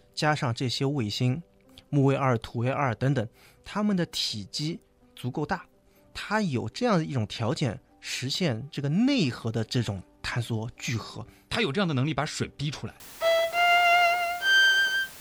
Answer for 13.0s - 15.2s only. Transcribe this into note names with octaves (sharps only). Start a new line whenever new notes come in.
E5
F5
G6